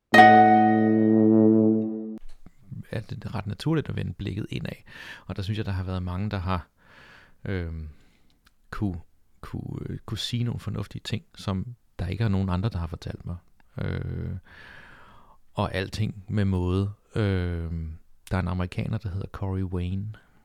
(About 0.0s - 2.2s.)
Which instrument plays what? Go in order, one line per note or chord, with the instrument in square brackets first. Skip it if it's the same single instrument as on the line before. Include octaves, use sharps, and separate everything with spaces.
[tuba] A2 [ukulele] D#5 F#5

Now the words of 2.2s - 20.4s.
er det ret naturligt at vende blikket indad. Og der synes jeg, der har været mange, der har øh, kunne, kunne, øh, kunne sige nogle fornuftige ting, som der ikke er nogen andre, der har fortalt mig. Øh, og alting med måde. Øh, der er en amerikaner, der hedder Corey Wayne,